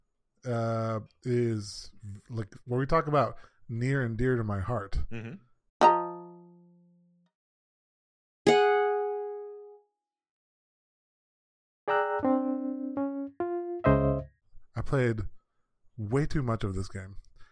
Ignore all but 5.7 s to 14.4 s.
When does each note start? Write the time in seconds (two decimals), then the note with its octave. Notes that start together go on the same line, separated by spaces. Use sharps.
5.81 F3 D#5 A#5
8.47 G#4 F#5
11.88 G#4 D5 G5 A#5 E6 F#6
12.23 C4 D4
12.97 C#4
13.40 F4
13.84 C#2 C#3 C5 D#5 E5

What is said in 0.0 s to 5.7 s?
uh, is like where we talk about near and dear to my heart. Mm-hmm.